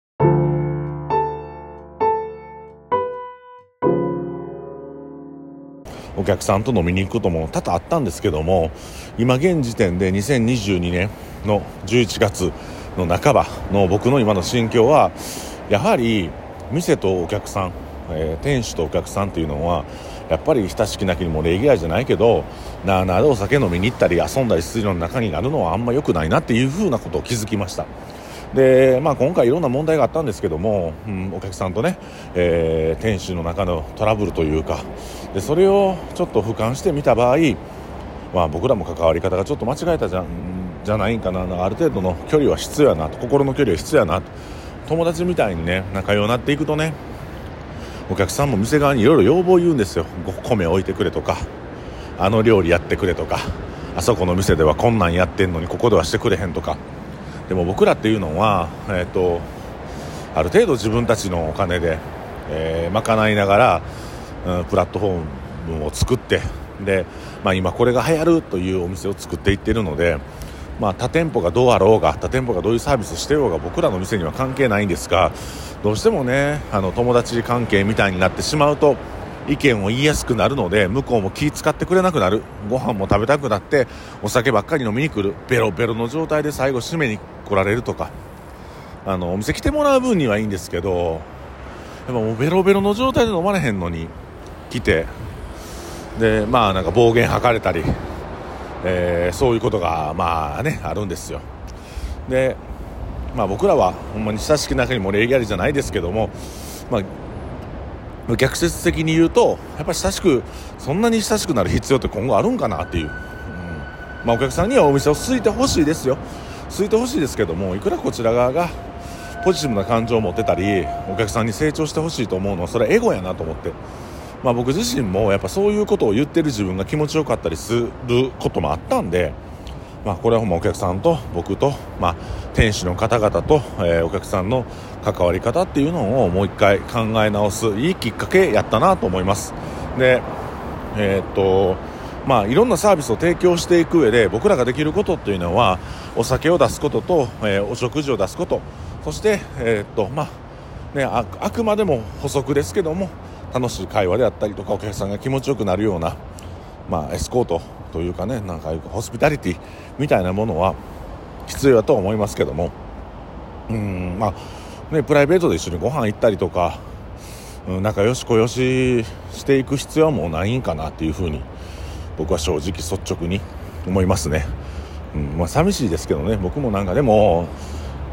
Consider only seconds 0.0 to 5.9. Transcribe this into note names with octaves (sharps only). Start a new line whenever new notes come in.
D2 D3 F3 A4 A5
A4 A5
A4 A5
B4 B5
D#2 C#3 F3 B4 B5